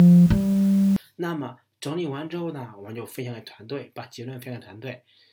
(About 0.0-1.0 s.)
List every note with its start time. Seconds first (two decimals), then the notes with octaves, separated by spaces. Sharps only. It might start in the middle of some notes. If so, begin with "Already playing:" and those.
Already playing: F3
0.30 G3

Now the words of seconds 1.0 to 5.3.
那么整理完之后呢，我们就分享给团队，把结论分享给团队。